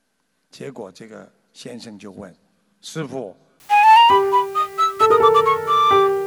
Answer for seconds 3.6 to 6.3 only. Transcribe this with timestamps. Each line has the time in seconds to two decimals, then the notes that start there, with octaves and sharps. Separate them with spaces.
3.70 G#5
3.84 A5
3.96 A#5
4.09 G4 B5
4.32 B5
4.55 D#6
4.78 E6
5.00 A4 E6
5.10 A#4 D#6
5.20 A4 D6
5.35 D6
5.46 C#6
5.68 D6
5.91 G4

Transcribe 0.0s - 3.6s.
结果这个先生就问师傅